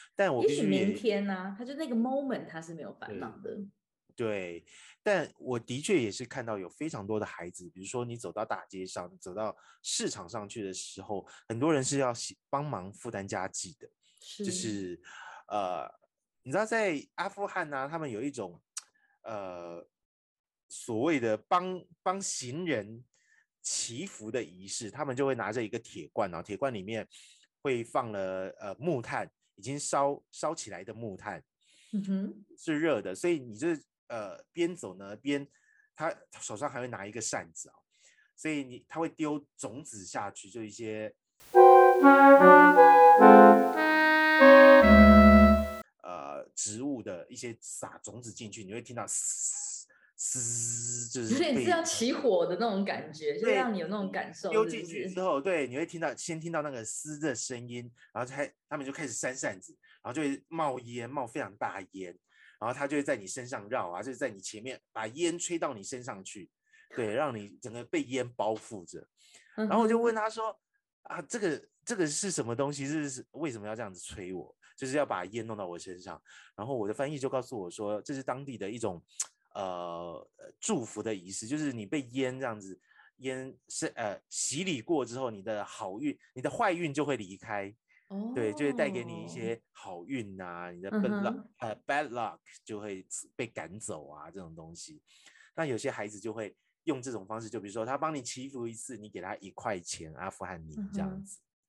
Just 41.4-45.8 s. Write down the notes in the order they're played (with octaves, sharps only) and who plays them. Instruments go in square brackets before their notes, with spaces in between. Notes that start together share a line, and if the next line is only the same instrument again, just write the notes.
[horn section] F#4 B4 C5 G5
C#4
F#3 D4
B4 G#5
G#3 C4 F4 A4 F#5
[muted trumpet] D#4
[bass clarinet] C4 [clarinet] C#5
[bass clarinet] D2 [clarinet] G#3 [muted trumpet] E5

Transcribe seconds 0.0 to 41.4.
但我也许明天呢、他就那个 moment 他是没有烦恼的。对，但我的确也是看到有非常多的孩子，比如说你走到大街上、走到市场上去的时候，很多人是要帮忙负担家计的，是。就是呃，你知道在阿富汗呢、他们有一种呃所谓的帮帮行人祈福的仪式，他们就会拿着一个铁罐啊，铁罐里面会放了呃木炭，已经烧烧起来的木炭，嗯哼，是热的，所以你这呃边走呢边，他手上还会拿一个扇子啊、所以你他会丢种子下去，就一些